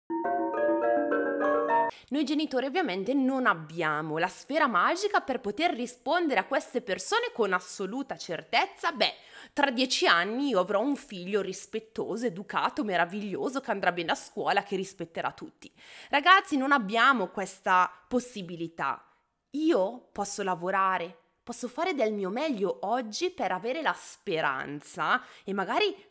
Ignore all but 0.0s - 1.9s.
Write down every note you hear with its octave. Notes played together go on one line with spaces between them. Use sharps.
E4
G4 C#5 F5
E4
A4 D5
E4
A#4 D5 F5
D4
G4 A#4 C#5
D4
A4 D5 G5 C#6
A#4
E5 A#5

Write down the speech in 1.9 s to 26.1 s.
Noi genitori ovviamente non abbiamo la sfera magica per poter rispondere a queste persone con assoluta certezza. Beh, tra dieci anni io avrò un figlio rispettoso, educato, meraviglioso, che andrà bene a scuola, che rispetterà tutti. Ragazzi, non abbiamo questa possibilità. Io posso lavorare, posso fare del mio meglio oggi per avere la speranza e magari